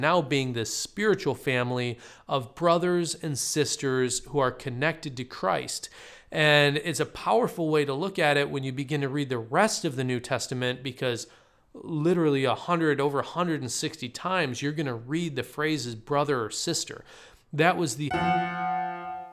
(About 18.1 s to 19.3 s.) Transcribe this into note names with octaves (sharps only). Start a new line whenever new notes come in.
F3 F#5